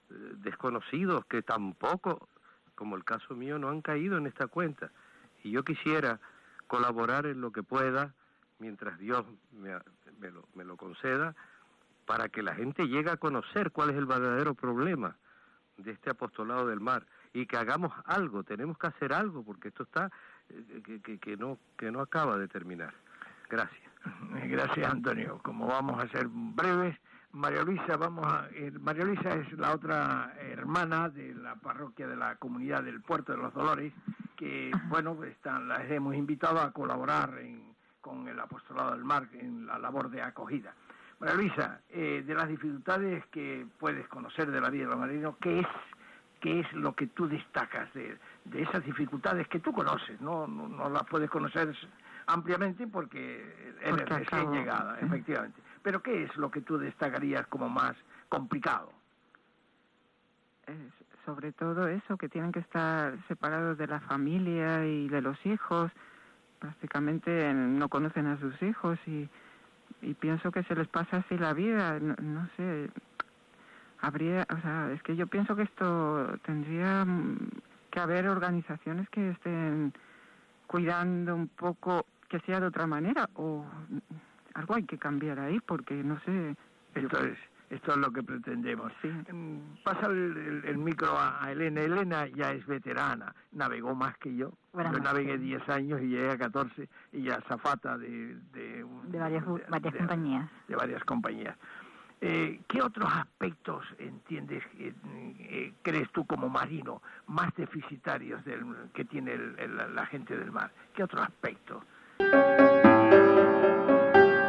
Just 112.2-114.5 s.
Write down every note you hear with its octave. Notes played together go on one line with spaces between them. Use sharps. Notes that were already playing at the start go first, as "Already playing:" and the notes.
Already playing: G4
C#4
C#4
A2
G3
G3
G3
C#4
G4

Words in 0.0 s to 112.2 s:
desconocidos, que tampoco, como el caso mío, no han caído en esta cuenta. Y yo quisiera colaborar en lo que pueda, mientras Dios me, me lo, me lo conceda, para que la gente llegue a conocer cuál es el verdadero problema de este apostolado del mar y que hagamos algo, tenemos que hacer algo porque esto está eh, que, no que no acaba de terminar. Gracias. Gracias, Antonio. Como vamos a ser breves, María Luisa, vamos a, eh, María Luisa es la otra hermana de la parroquia de la comunidad del Puerto de los Dolores, que, bueno, están, las hemos invitado a colaborar en- con el Apostolado del Mar en la labor de acogida. María Luisa, eh, de las dificultades que puedes conocer de la vida de los marinos, ¿qué es, qué es lo que tú destacas de, de esas dificultades que tú conoces? No, no, no las puedes conocer ampliamente porque eres Porque recién acabo- llegada, efectivamente. Pero ¿qué es lo que tú destacarías como más complicado? Sobre todo eso, que tienen que estar separados de la familia y de los hijos. Prácticamente no conocen a sus hijos y, y pienso que se les pasa así la vida. No, no sé, habría, o sea, es que yo pienso que esto tendría que haber organizaciones que estén cuidando un poco que sea de otra manera o algo hay que cambiar ahí porque no sé. Esto es, esto es lo que pretendemos. Mm, pasa el, micro a, Elena. Elena ya es veterana, navegó más que yo. yo navegué 10 años y llegué a 14 y ya zafata de... De, varias, varias compañías. De varias compañías. Eh, ¿Qué otros aspectos entiendes, eh, eh, crees tú como marino, más deficitarios del, que tiene la gente del mar? ¿Qué otro aspecto?